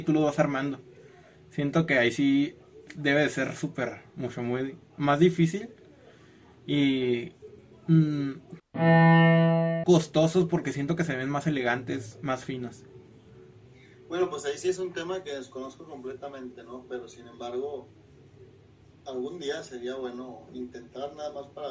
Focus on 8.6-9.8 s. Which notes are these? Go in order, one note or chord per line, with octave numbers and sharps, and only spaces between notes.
E3